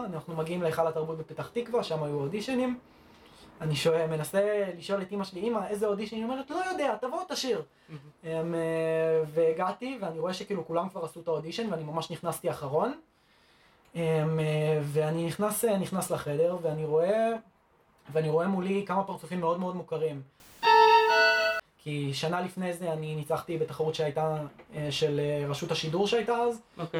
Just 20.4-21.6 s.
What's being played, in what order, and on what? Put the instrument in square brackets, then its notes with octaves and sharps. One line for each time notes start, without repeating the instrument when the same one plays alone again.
[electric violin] A4 A#5
E5 F#6